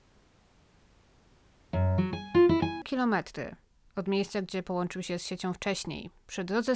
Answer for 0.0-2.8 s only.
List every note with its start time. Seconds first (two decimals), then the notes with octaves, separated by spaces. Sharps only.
1.73 F#2
1.98 F#3
2.13 G#5
2.34 F4
2.49 E4
2.62 G#5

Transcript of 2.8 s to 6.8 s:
km od miejsca, gdzie połączył się z siecią wcześniej, przy drodze